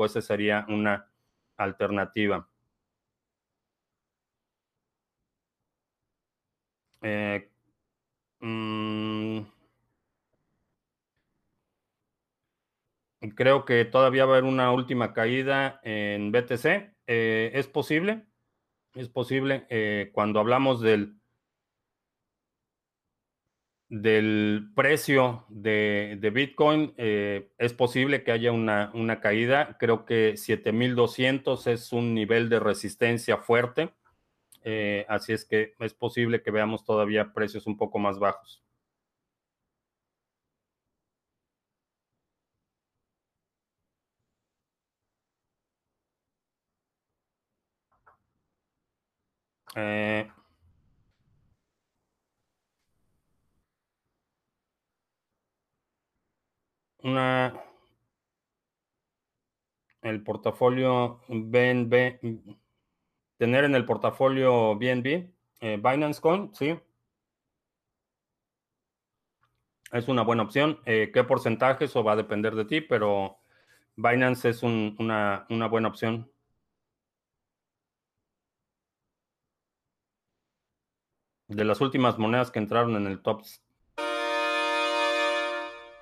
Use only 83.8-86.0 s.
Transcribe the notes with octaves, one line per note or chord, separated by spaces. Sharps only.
D#4 F4 A#4 D5